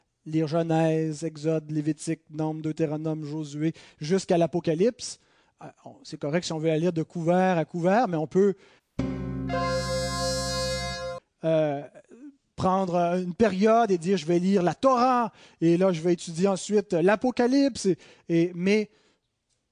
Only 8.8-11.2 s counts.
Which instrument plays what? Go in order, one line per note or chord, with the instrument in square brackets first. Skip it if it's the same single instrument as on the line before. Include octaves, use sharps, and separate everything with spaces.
[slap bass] C2 F#3 C4
[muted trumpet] G#4 [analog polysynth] C5 F5